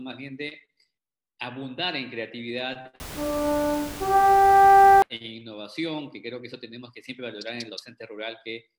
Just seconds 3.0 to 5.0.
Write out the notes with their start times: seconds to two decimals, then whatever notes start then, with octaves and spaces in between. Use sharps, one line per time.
3.17 D4
4.02 G4